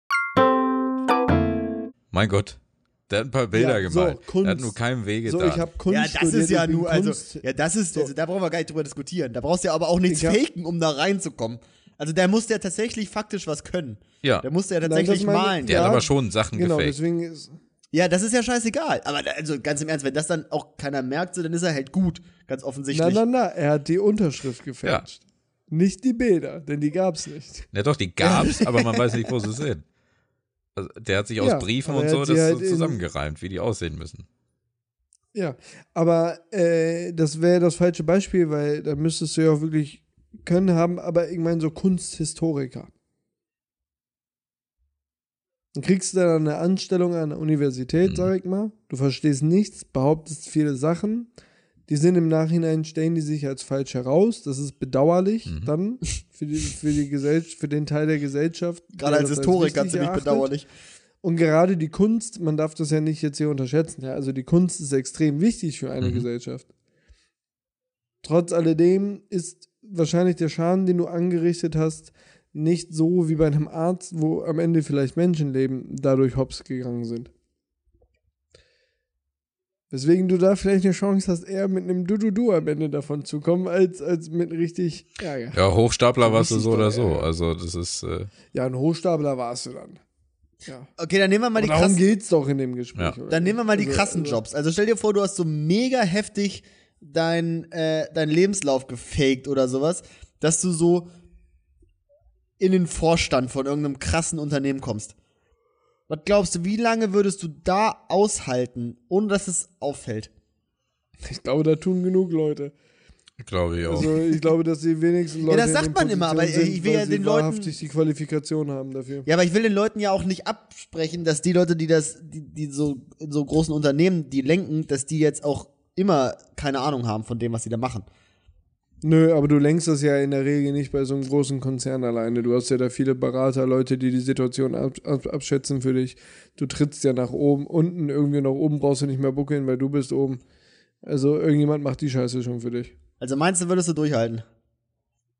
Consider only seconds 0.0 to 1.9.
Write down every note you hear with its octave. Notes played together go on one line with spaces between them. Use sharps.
C#6 F6 C7
C4 G4 A4 C5
E4 B4 F#5 A5 A#5 D6
F2 D3 A3 A#3 E4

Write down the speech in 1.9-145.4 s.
Mein Gott. Der hat ein paar Bilder Ja, so, gemalt. Kunst. Der hat nur keinem Wege So, da. ich habe Kunst ja, das studiert, ist ja nur, also, Kunst- ja, das ist, So. also, da brauchen wir gar nicht drüber diskutieren. Da brauchst du ja aber auch nichts Ich hab- faken, um da reinzukommen. Also, der muss ja tatsächlich faktisch was können. Ja. Der muss ja Nein, tatsächlich das meine- malen. der Ja, hat aber schon Sachen Genau, gefaked. deswegen ist. Ja, das ist ja scheißegal. Aber also ganz im Ernst, wenn das dann auch keiner merkt, so, dann ist er halt gut. Ganz offensichtlich. Na, na, na, er hat die Unterschrift gefälscht. Nicht die Bilder, denn die gab's nicht. Ja, doch, die gab's, aber man weiß nicht, wo sie sind. Also, der hat sich aus Ja, Briefen und so das halt zusammengereimt, wie die aussehen müssen. Ja, aber äh, das wäre das falsche Beispiel, weil da müsstest du ja auch wirklich können haben, aber ich meine so Kunsthistoriker. Dann kriegst du dann eine Anstellung an der Universität, Mhm. sag ich mal. Du verstehst nichts, behauptest viele Sachen. Die sind im Nachhinein, stellen die sich als falsch heraus. Das ist bedauerlich Mhm. dann für, die, für, die Gesellschaft, für den Teil der Gesellschaft. Gerade als Historiker ziemlich bedauerlich. Und gerade die Kunst, man darf das ja nicht jetzt hier unterschätzen, ja, also die Kunst ist extrem wichtig für eine Mhm. Gesellschaft. Trotz alledem ist wahrscheinlich der Schaden, den du angerichtet hast, nicht so wie bei einem Arzt, wo am Ende vielleicht Menschenleben dadurch hops gegangen sind. Weswegen du da vielleicht eine Chance hast, eher mit einem Du-Du-Du am Ende davon zu kommen, als, als mit richtig Ärger. Ja, Hochstapler warst du so oder so. ja. Also, das ist, äh, Ja, ein Hochstapler warst du dann. Ja. Okay, dann nehmen wir mal die Und darum krassen, geht's doch in dem Gespräch. Ja. dann nehmen wir mal die Also, krassen also- Jobs. Also stell dir vor, du hast so mega heftig dein, äh, dein Lebenslauf gefaked oder sowas, dass du so in den Vorstand von irgendeinem krassen Unternehmen kommst. Was glaubst du, wie lange würdest du da aushalten, ohne dass es auffällt? Ich glaube, da tun genug Leute. glaube ich auch. Also ich glaube, dass die wenigsten Leute. das in sagt den man immer, aber Positionen ich will ja den Leuten- die Qualifikation haben dafür. Ja, aber ich will den Leuten ja auch nicht absprechen, dass die Leute, die das, die, die so in so großen Unternehmen, die lenken, dass die jetzt auch immer keine Ahnung haben von dem, was sie da machen. Nö, aber du lenkst das ja in der Regel nicht bei so einem großen Konzern alleine. Du hast ja da viele Berater, Leute, die die Situation ab, ab, abschätzen für dich. Du trittst ja nach oben, unten irgendwie nach oben brauchst du nicht mehr buckeln, weil du bist oben. Also irgendjemand macht die Scheiße schon für dich. Also meinst du, würdest du durchhalten?